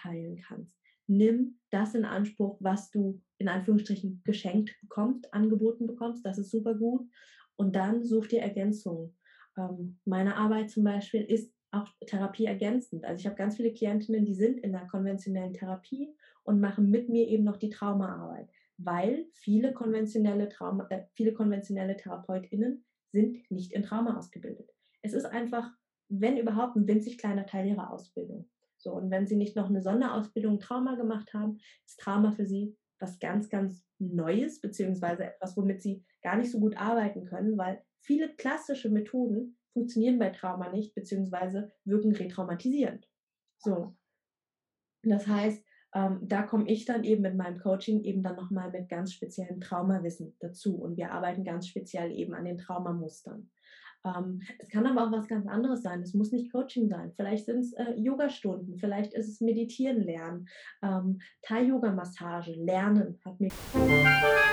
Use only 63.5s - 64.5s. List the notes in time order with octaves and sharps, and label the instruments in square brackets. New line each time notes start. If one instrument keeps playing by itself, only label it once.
[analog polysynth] D#2 A2 C4
[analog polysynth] D3 [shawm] C6
[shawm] G5 [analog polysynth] F6
[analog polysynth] A4 D5
[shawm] G#4